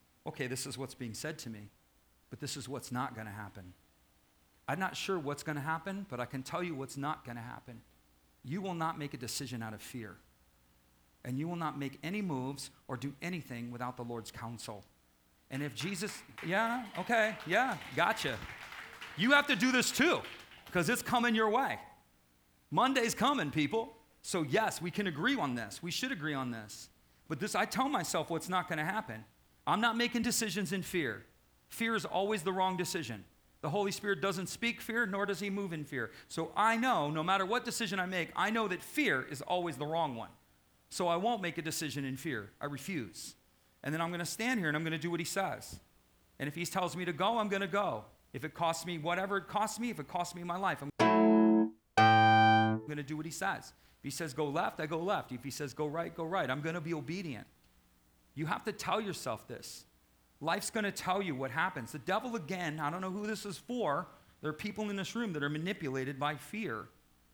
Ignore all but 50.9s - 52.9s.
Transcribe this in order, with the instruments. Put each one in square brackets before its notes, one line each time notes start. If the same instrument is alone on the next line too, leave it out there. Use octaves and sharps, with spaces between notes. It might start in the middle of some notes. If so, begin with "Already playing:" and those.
[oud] F#3 A3 E4
[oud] A2 [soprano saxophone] G5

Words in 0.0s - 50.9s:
okay, this is what's being said to me, but this is what's not going to happen. I'm not sure what's going to happen, but I can tell you what's not going to happen. You will not make a decision out of fear, and you will not make any moves or do anything without the Lord's counsel. And if Jesus, yeah, okay, yeah, gotcha. You have to do this too, because it's coming your way. Monday's coming, people. So, yes, we can agree on this. We should agree on this. But this, I tell myself what's not going to happen. I'm not making decisions in fear. Fear is always the wrong decision. The Holy Spirit doesn't speak fear, nor does he move in fear. So I know, no matter what decision I make, I know that fear is always the wrong one. So I won't make a decision in fear. I refuse. And then I'm going to stand here and I'm going to do what he says. And if he tells me to go, I'm going to go. If it costs me whatever it costs me, if it costs me my life, I'm